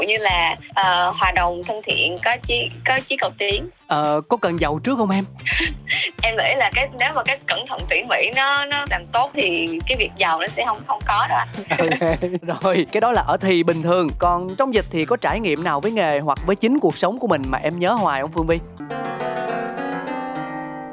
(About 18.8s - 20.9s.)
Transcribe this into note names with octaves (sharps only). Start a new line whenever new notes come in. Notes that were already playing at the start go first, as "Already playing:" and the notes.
Already playing: D3
A#3 C4
F#3
A3 B3
B3
F2 A#3 C4
B3 C#4
F2
C4 D4
D#3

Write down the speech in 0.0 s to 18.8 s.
như là uh, hòa đồng thân thiện có chí có chí cầu tiến. Ờ, có cần giàu trước không em? em nghĩ là cái nếu mà cái cẩn thận tỉ mỉ nó nó làm tốt thì cái việc giàu nó sẽ không không có đâu anh rồi cái đó là ở thì bình thường. Còn trong dịch thì có trải nghiệm nào với nghề hoặc với chính cuộc sống của mình mà em nhớ hoài không Phương Vi?